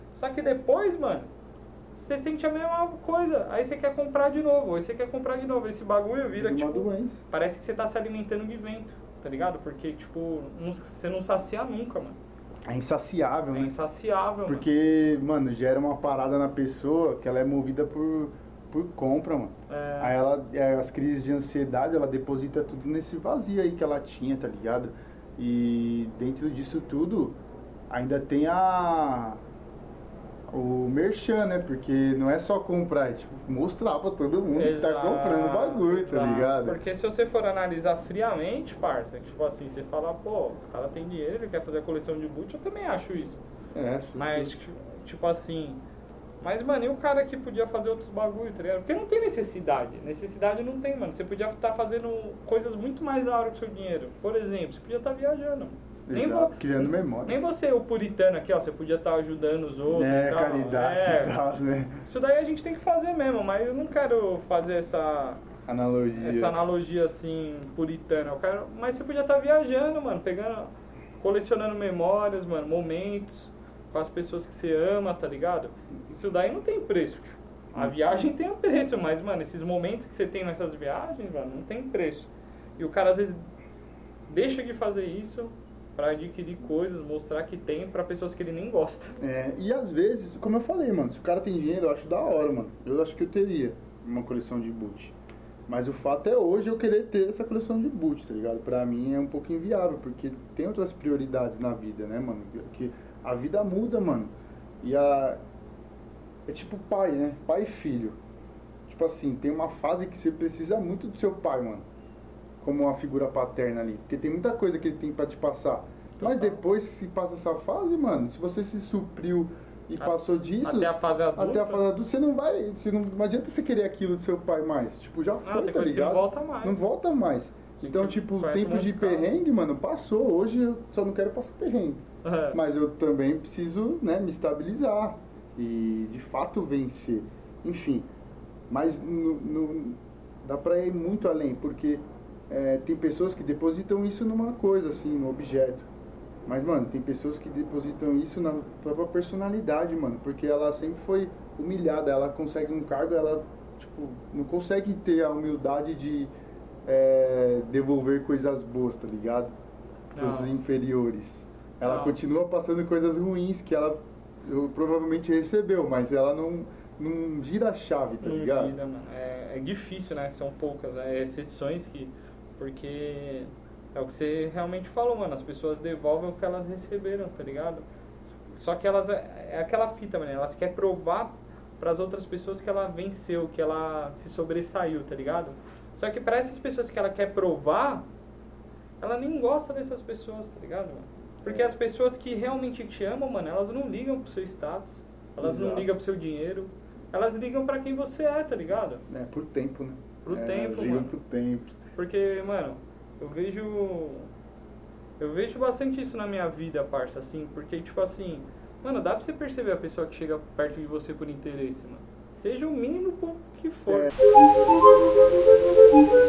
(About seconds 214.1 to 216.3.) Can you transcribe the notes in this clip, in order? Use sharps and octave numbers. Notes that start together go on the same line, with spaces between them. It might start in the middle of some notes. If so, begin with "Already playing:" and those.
G#4 C5
D4 G#5
G#4 C5
E4 A5
G#4 C5 C6
E4
G#4 C5
F4
A4 C5
F4
A4 C5
D4 G#5
G#4 B4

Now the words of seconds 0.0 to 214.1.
Só que depois, mano, você sente a mesma coisa. Aí você quer comprar de novo, aí você quer comprar de novo. Esse bagulho vira, uma tipo, doença. parece que você tá se alimentando de vento, tá ligado? Porque, tipo, não- você não sacia nunca, mano. É insaciável, É né? insaciável, mano. Porque, mano, gera uma parada na pessoa que ela é movida por, por compra, mano. É. Aí ela, é, as crises de ansiedade, ela deposita tudo nesse vazio aí que ela tinha, tá ligado? E dentro disso tudo, ainda tem a. O merchan, né? Porque não é só comprar, é tipo mostrar pra todo mundo que tá Exato, comprando o bagulho, tá exato. ligado? Porque se você for analisar friamente, parça, tipo assim, você fala, pô, o cara tem dinheiro, ele quer fazer a coleção de boot, eu também acho isso. É, super. Mas, tipo, tipo assim. Mas, mano, e o cara que podia fazer outros bagulho, tá ligado? Porque não tem necessidade. Necessidade não tem, mano. Você podia estar fazendo coisas muito mais da hora com o seu dinheiro. Por exemplo, você podia estar viajando. Nem, vo- criando memórias. nem você, o puritano aqui, ó, você podia estar ajudando os outros. É, e tal. caridade É, e tal, né? Isso daí a gente tem que fazer mesmo, mas eu não quero fazer essa Analogia. essa analogia assim, puritana. Eu quero, mas você podia estar viajando, mano, pegando, colecionando memórias, mano, momentos com as pessoas que você ama, tá ligado? Isso daí não tem preço, tio. A viagem tem um preço, mas, mano, esses momentos que você tem nessas viagens, mano, não tem preço. E o cara às vezes deixa de fazer isso pra adquirir coisas, mostrar que tem pra pessoas que ele nem gosta. É, e às vezes, como eu falei, mano, se o cara tem dinheiro, eu acho da hora, mano. Eu acho que eu teria uma coleção de boot. Mas o fato é hoje eu querer ter essa coleção de boot, tá ligado? Pra mim é um pouco inviável, porque tem outras prioridades na vida, né, mano? Que a vida muda, mano. E a. É tipo pai, né? Pai e filho. Tipo assim, tem uma fase que você precisa muito do seu pai, mano. Como uma figura paterna ali. Porque tem muita coisa que ele tem pra te passar. Mas Total. depois que se passa essa fase, mano, se você se supriu e A- passou disso. Até a fase adulta. Até a fase adulta, você não vai. Você não, não adianta você querer aquilo do seu pai mais. Tipo, já foi, tá não ligado? volta mais. Não volta mais. Então, tipo, o um tempo monte de carro. perrengue, mano, passou. Hoje eu só não quero passar perrengue. É. Mas eu também preciso, né, me estabilizar. E de fato vencer. Enfim. Mas no, no- dá pra ir muito além, porque é, tem pessoas que depositam isso numa coisa, assim, no objeto. Mas, mano, tem pessoas que depositam isso na própria personalidade, mano. Porque ela sempre foi humilhada, ela consegue um cargo, ela, tipo, não consegue ter a humildade de é, devolver coisas boas, tá ligado? Pros Não. inferiores. Ela Não. continua passando coisas ruins que ela provavelmente recebeu, mas ela não, não gira a chave, tá Não ligado? gira, mano. É, é difícil, né? São poucas é, exceções que. Porque é o que você realmente falou, mano. As pessoas devolvem o que elas receberam, tá ligado? Só que elas. É é aquela fita, mano. Elas querem provar para as outras pessoas que ela venceu, que ela se sobressaiu, tá ligado? Só que para essas pessoas que ela quer provar, ela nem gosta dessas pessoas, tá ligado, mano? Porque É. as pessoas que realmente te amam, mano, elas não ligam pro seu status, elas não Exato. ligam pro seu dinheiro, elas ligam pra quem você é, tá ligado? É, por tempo, né? Pro é, tempo, elas ligam mano. pro tempo. Porque, mano, eu vejo. Eu vejo bastante isso na minha vida, parça, assim, porque, tipo assim, mano, dá pra você perceber a pessoa que chega perto de você por interesse, mano. Seja o mínimo que for, É.